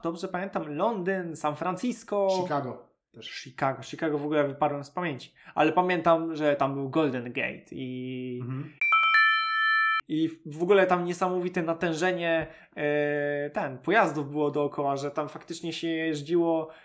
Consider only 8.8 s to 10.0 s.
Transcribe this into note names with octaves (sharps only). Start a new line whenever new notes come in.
D7
E6
E6
A6